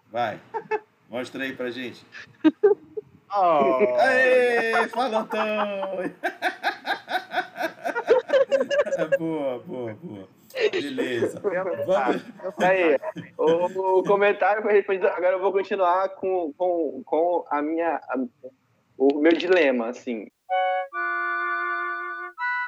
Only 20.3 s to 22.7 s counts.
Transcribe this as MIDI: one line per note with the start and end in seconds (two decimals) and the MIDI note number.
20.49 20.79 73
20.49 20.79 78
20.92 22.25 65
20.92 22.25 86
20.92 22.25 90
22.37 22.63 83
22.37 22.63 88
22.37 22.63 90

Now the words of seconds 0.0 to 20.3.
Vai. Mostra aí pra gente. Oh, Aê, fala Antônio! boa, boa, boa. Beleza. Vamos. Aí, o, o comentário foi respondido. Agora eu vou continuar com, com, com a minha, a- o meu dilema, assim.